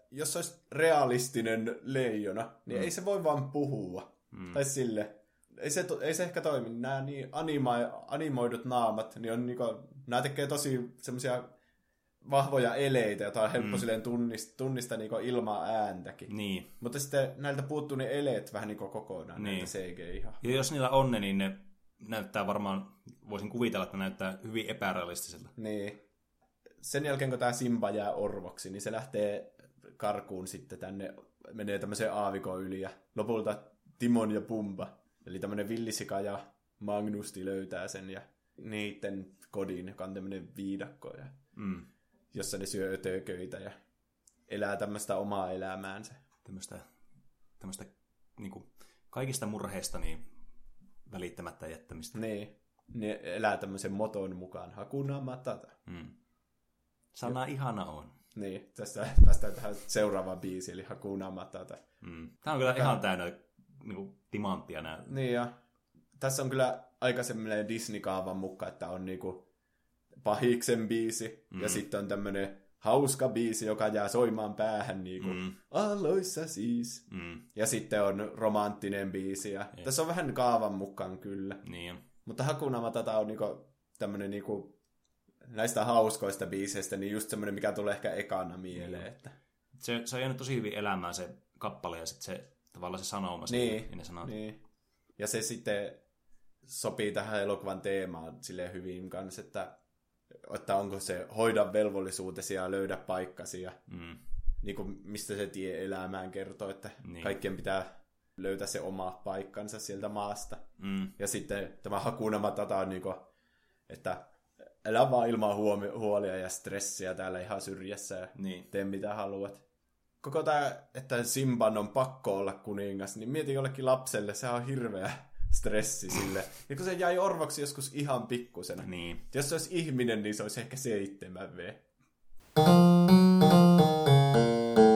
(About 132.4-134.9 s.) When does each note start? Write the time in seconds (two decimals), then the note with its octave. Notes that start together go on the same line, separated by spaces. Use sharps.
132.57 D#3
132.66 F3
133.08 F#3
133.41 D#3
133.51 F3
133.78 D#3
134.06 C#3
134.34 A#2
134.76 A2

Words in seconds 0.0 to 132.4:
jos se olisi realistinen leijona, niin mm. ei se voi vaan puhua. Mm. Tai sille. Ei se, ei se ehkä toimi. Nämä niin anima- animoidut naamat, niin on niinku, nämä tekee tosi semmoisia vahvoja eleitä, joita on helppo mm. silleen tunnistaa, tunnistaa niinku ilman ääntäkin. Niin. Mutta sitten näiltä puuttuu ne eleet vähän niinku kokonaan, Niin. näitä CG ihan. Ja jos niillä on ne, niin ne näyttää varmaan, voisin kuvitella, että ne näyttää hyvin epärealistiselta. Niin. Sen jälkeen, kun tämä Simba jää orvoksi, niin se lähtee karkuun sitten tänne, menee tämmöiseen aavikon yli ja lopulta Timon ja Pumba, eli tämmöinen villisika ja Magnusti löytää sen ja niiden kodin, joka on tämmöinen viidakko, ja, Mm. Jossa ne syö ötököitä ja elää tämmöistä omaa elämäänsä. Tämmöistä, tämmöistä niin kuin, kaikista murheista niin välittämättä jättämistä. Niin, ne elää tämmöisen moton mukaan, Hakuna Matata. Mm. Sana ihana on. Niin, tästä päästään tähän seuraavaan biisiin, eli Hakuna Matata. Mm. Tämä on kyllä ihan täynnä niin kuin, timanttia nämä. Niin ja tässä on kyllä aika semmoinen Disney-kaavan mukaan, että on niinku pahiksen biisi mm. ja sitten on tämmöinen hauska biisi, joka jää soimaan päähän niinku mm. aloissa siis. Mm. Ja sitten on romanttinen biisi ja tässä on vähän kaavan mukaan kyllä. Niin. Mutta Hakuna Matata on niinku tämmöinen niinku näistä hauskoista biiseistä, niin just semmoinen, mikä tulee ehkä ekana mieleen. Että... Se, se on jäänyt tosi hyvin elämään se kappale ja sitten se tavallaan se sanoma. Niin, ja ne sanoo, niin. Ja se sitten sopii tähän elokuvan teemaan silleen hyvin kanssa, että, että onko se hoida velvollisuutesi ja löydä paikkasi ja Mm. niin kuin, mistä se tie elämään kertoo, että Niin. kaikkien pitää löytää se oma paikkansa sieltä maasta. Mm. Ja sitten tämä Hakuna Matata on niin kuin, että elä vaan ilman huomi- huolia ja stressiä täällä ihan syrjässä ja Niin. tee mitä haluat. Koko tämä, että Simban on pakko olla kuningas, niin mieti jollekin lapselle, se on hirveä stressi sille. Ja kun se jäi orvoksi joskus ihan pikkusena. Niin. Jos se olisi ihminen, niin se olisi ehkä 7V.